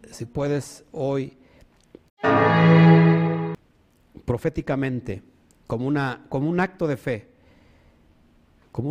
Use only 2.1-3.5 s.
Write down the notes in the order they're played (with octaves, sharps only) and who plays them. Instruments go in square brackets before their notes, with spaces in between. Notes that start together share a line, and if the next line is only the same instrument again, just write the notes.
[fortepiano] F2 A2 C#3 [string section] E3 G#4